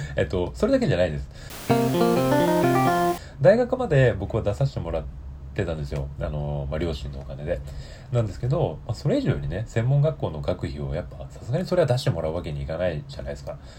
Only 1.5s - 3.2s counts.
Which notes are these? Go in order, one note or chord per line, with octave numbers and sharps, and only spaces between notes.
C3 A#3
F3
A#3
C3 C4
D4
F3
D#4
C3 F4
G4
F3 F4